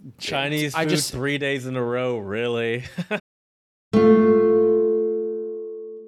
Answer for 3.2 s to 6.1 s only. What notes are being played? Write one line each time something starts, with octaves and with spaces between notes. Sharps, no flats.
A3 F4